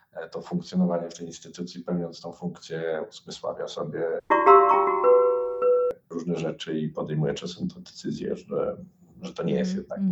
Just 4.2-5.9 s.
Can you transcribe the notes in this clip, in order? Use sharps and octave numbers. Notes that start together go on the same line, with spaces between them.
E4 F#4 D5 A#5 C#6
G4 F5 A#5 C6 E6
F4 G5 A#5 C#6
F#4
B4
B4